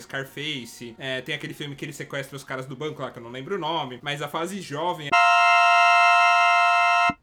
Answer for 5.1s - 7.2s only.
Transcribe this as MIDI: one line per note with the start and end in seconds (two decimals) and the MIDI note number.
5.12 7.09 77
5.12 7.09 82
5.12 7.09 84
5.12 7.09 88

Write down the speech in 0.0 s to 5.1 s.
Scarface, é, tem aquele filme que ele sequestra os caras do banco lá, que eu não lembro o nome, mas a fase jovem